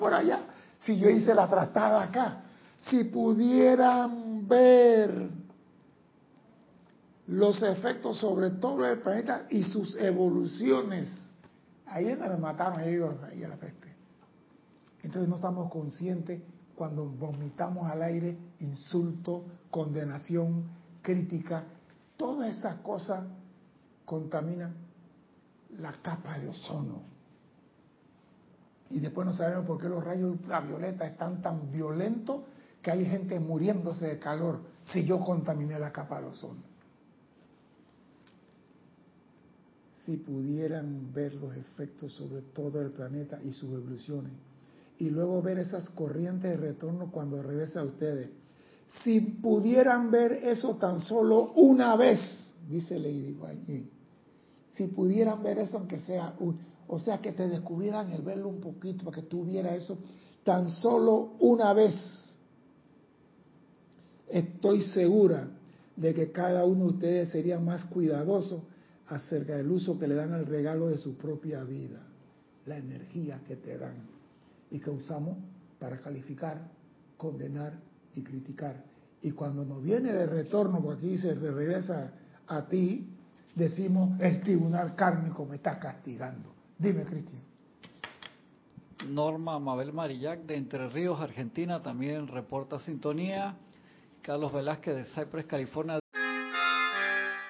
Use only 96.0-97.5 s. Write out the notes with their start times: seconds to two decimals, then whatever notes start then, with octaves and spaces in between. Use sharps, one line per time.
96.14 C4 G#4
96.53 C4 F4 A4 F5 A5 D#6
96.92 G3 C4 G4 D5 G#5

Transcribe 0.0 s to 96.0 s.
por allá? Si yo hice la trastada acá. Si pudieran ver los efectos sobre todo el planeta y sus evoluciones. Ahí donde me mataron, ahí ahí a la peste. Entonces no estamos conscientes cuando vomitamos al aire insulto, condenación, crítica, todas esas cosas contaminan la capa de ozono. Y después no sabemos por qué los rayos ultravioleta están tan violentos que hay gente muriéndose de calor si yo contaminé la capa de ozono. Si pudieran ver los efectos sobre todo el planeta y sus evoluciones, y luego ver esas corrientes de retorno cuando regresa a ustedes. Si pudieran ver eso tan solo una vez, dice Lady Guanyin, si pudieran ver eso aunque sea un, o sea que te descubrieran el verlo un poquito para que tú vieras eso tan solo una vez, estoy segura de que cada uno de ustedes sería más cuidadoso acerca del uso que le dan al regalo de su propia vida, la energía que te dan y que usamos para calificar, condenar y criticar. Y cuando nos viene de retorno, porque aquí se regresa a ti, decimos, el tribunal kármico me está castigando. Dime, Cristian. Norma Mabel Marillac de Entre Ríos, Argentina, también reporta sintonía. Carlos Velázquez de Cypress, California,